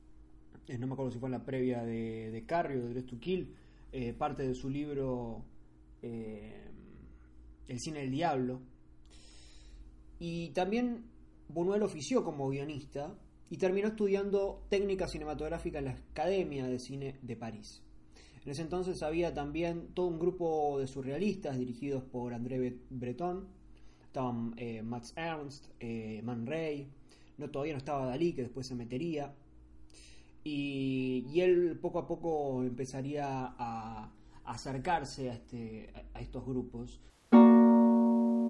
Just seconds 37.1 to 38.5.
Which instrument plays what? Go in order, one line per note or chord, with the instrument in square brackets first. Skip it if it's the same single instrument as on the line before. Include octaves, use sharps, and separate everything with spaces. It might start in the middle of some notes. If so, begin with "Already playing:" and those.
[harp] A#3 F#4 D5 A#5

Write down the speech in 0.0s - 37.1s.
eh, no me acuerdo si fue en la previa de, de Carrie o de Dress to Kill, eh, parte de su libro eh, El cine del diablo. Y también Buñuel ofició como guionista y terminó estudiando técnica cinematográfica en la Academia de Cine de París. En ese entonces había también todo un grupo de surrealistas dirigidos por André Breton, estaban eh, Max Ernst, eh, Man Ray, no, todavía no estaba Dalí, que después se metería, y, él poco a poco empezaría a, acercarse a, este, a estos grupos.